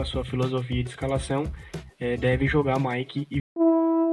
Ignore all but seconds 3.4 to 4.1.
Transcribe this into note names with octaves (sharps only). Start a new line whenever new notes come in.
E4